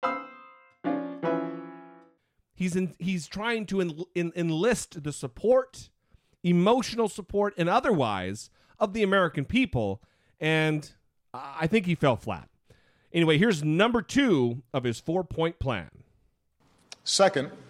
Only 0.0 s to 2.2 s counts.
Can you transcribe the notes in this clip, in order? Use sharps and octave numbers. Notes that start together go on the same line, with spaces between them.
C5 F5 B5 D#6 E6
F3 C#4 D4 F4
E3 F3 C#4 B4 E5